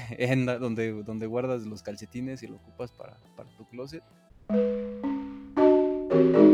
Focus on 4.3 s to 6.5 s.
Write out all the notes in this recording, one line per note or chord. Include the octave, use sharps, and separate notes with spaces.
G#3 B4
C#4
D4 F#4 D#5 A5
E3 C4 F#4 G4 A#4 C#5
G#3 D#4 F#4 G#4 A#4 D5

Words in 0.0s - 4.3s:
en la- donde, donde guardas los calcetines y lo ocupas para, para tu closet.